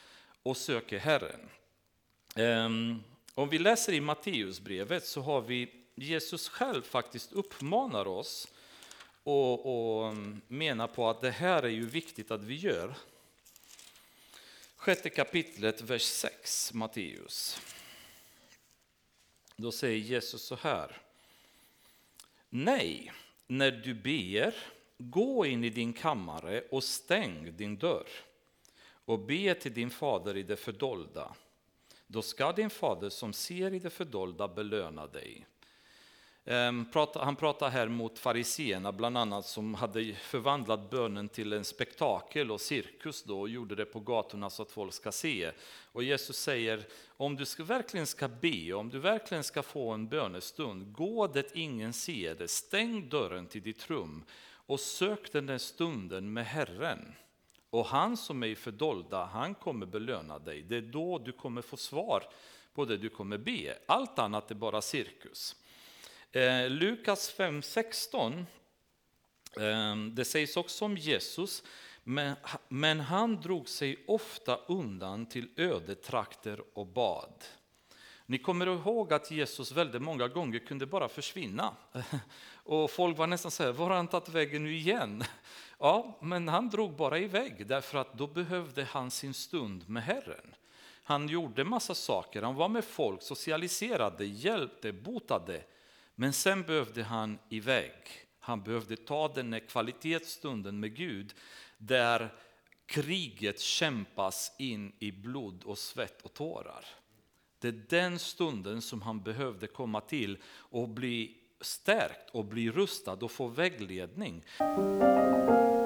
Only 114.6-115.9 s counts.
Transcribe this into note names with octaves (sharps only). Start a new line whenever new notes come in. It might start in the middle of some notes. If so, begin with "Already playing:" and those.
Already playing: D4 D#5 G5
G3
C4 D5 F5
D#5
C4
D#5
A#3 F5 G#5